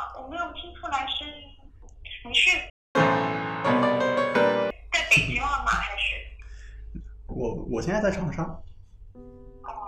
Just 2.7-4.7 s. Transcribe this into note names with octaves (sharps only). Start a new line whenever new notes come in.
B1 A2 E3 A3 C#4 C5
C2 B2 G3 B3 C#5
D5
C5
C#5
A#2 G3 A#3 D4 B4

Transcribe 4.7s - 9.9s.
在北京了吗？还是？我我现在在长沙。哦。